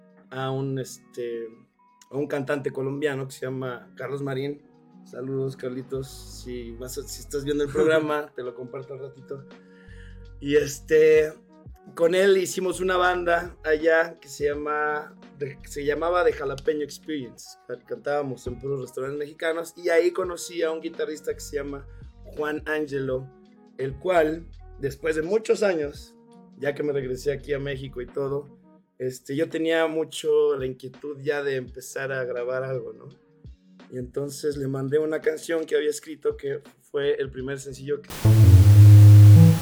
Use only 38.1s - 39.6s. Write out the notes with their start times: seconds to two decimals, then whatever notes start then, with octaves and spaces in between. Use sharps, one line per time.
38.25 A2
38.43 F#2
38.62 G#2
39.36 E3